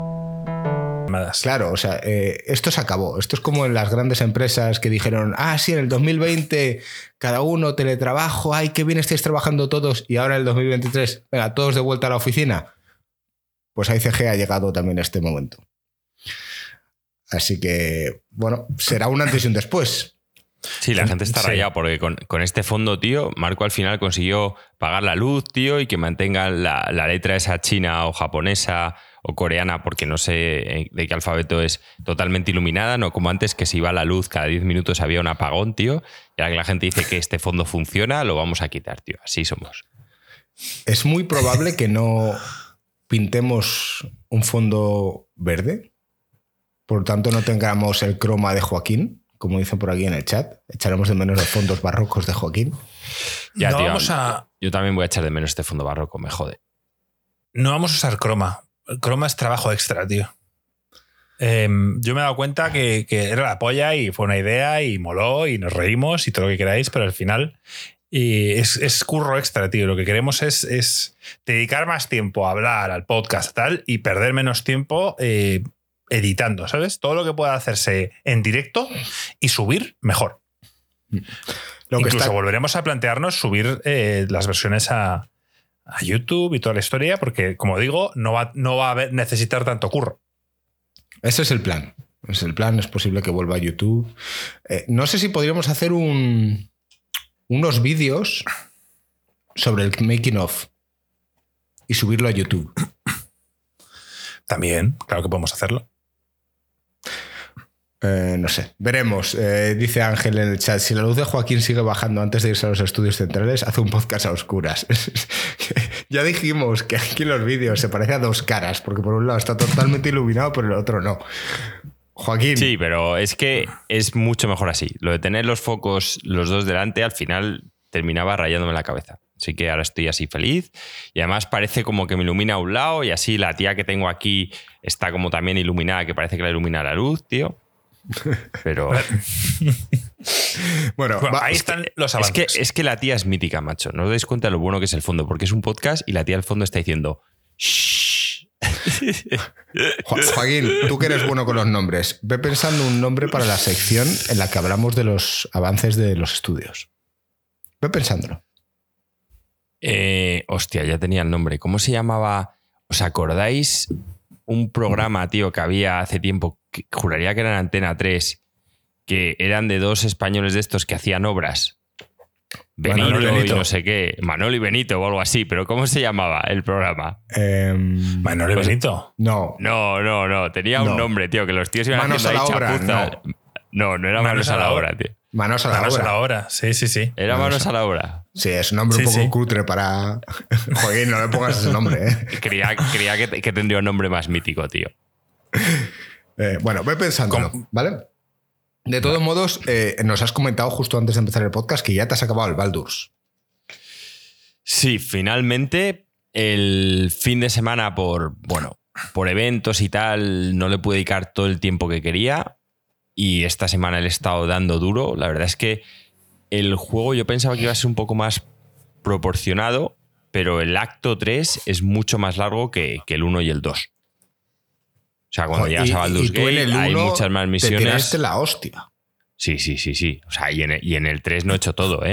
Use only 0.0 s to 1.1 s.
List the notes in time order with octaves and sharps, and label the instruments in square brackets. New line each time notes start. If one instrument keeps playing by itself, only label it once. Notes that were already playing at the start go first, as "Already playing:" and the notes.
Already playing: [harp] E3
E3
D3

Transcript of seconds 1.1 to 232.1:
Claro, o sea, eh, esto se acabó. Esto es como en las grandes empresas que dijeron, ah, sí, en el 2020 cada uno teletrabajo, ay, qué bien estáis trabajando todos, y ahora en el 2023, venga, todos de vuelta a la oficina. Pues a ICG ha llegado también este momento. Así que, bueno, será un antes y un después. Sí, la gente está Sí. rayada porque con, con este fondo, tío, Marco al final consiguió pagar la luz, tío, y que mantengan la, la letra esa china o japonesa o coreana, porque no sé eh, de qué alfabeto es, totalmente iluminada, no como antes que se iba la luz cada 10 minutos había un apagón, tío, y ahora que la gente dice que este fondo funciona, lo vamos a quitar, tío. Así somos. Es muy probable que no pintemos un fondo verde. Por tanto, no tengamos el croma de Joaquín, como dicen por aquí en el chat. Echaremos de menos los fondos barrocos de Joaquín. Ya, no, tío, vamos a, Yo también voy a echar de menos este fondo barroco, me jode. no vamos a usar croma. Croma es trabajo extra, tío. Em, yo me he dado cuenta que, que era la polla y fue una idea y moló y nos reímos y todo lo que queráis, pero al final y es, es curro extra, tío. Lo que queremos es, es dedicar más tiempo a hablar, al podcast tal, y perder menos tiempo eh, editando, ¿sabes? Todo lo que pueda hacerse en directo y subir, mejor. Lo que Incluso está, volveremos a plantearnos subir eh, las versiones a, a YouTube y toda la historia, porque, como digo, no va, no va a necesitar tanto curro. ese es el plan. Es el plan, es posible que vuelva a YouTube. Eh, no sé si podríamos hacer un, unos vídeos sobre el making of y subirlo a YouTube. También, claro que podemos hacerlo. Eh, no sé, veremos. Eh, dice Ángel en el chat, si la luz de Joaquín sigue bajando antes de irse a los estudios centrales, hace un podcast a oscuras. ya dijimos que aquí en los vídeos se parece a dos caras, porque por un lado está totalmente iluminado, pero el otro no. Joaquín, Sí, pero es que es mucho mejor así. Lo de tener los focos los dos delante al final terminaba rayándome la cabeza. Así que ahora estoy así feliz y además parece como que me ilumina a un lado y así la tía que tengo aquí está como también iluminada, que parece que la ilumina la luz, tío. Pero bueno, Bueno, va- ahí están los es que, avances. es que la tía es mítica, macho. No os dais cuenta de lo bueno que es el fondo, porque es un podcast y la tía al fondo está diciendo "Shh". Jo- Joaquín, tú que eres bueno con los nombres, ve pensando un nombre para la sección en la que hablamos de los avances de los estudios. Ve pensándolo. Eh, hostia, ya tenía el nombre. ¿Cómo se llamaba? ¿Os acordáis un programa, tío, que había hace tiempo, que juraría que era en Antena 3, que eran de dos españoles de estos que hacían obras? Benito, Manolo y Benito. y no sé qué. Manolo y Benito o algo así, pero ¿cómo se llamaba el programa? Em, Manolo y pues- Benito. no, No, no, no. Tenía No. un nombre, tío, que los tíos iban Manos haciendo a ahí la obra, chapuza. No. no, era manos, a la obra, tío. manos a la Manos a obra. la obra. Sí, sí, sí. Era Manos manos a la obra. Sí, es un nombre Sí, un poco sí. cutre para. Joaquín, no le pongas ese nombre, ¿eh? Creía, creía que, que tendría un nombre más mítico, tío. Eh, bueno, ve pensándolo, ¿Cómo? ¿vale? De todos modos, eh, nos has comentado justo antes de empezar el podcast que ya te has acabado el Baldur's. Sí, finalmente el fin de semana por, bueno, por eventos y tal, no le pude dedicar todo el tiempo que quería y esta semana le he estado dando duro. La verdad es que el juego yo pensaba que iba a ser un poco más proporcionado, pero el acto 3 es mucho más largo que, que el 1 y el 2. O sea, cuando llegas a Baldur's Gate hay muchas más Te misiones. tiraste la hostia. Sí, sí, sí, sí. O sea, y en, el, y en el 3 no he hecho todo, ¿eh?